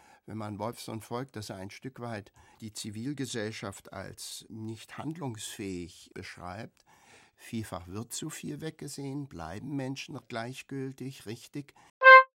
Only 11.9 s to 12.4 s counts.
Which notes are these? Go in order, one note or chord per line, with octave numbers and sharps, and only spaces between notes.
C5